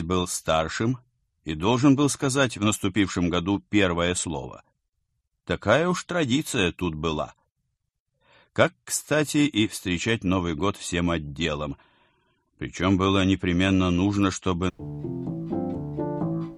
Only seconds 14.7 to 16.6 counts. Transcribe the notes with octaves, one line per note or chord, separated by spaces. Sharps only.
D2
C3 F3
A1
G2 F3 C4 F4
D2
D3 F3 D4
A1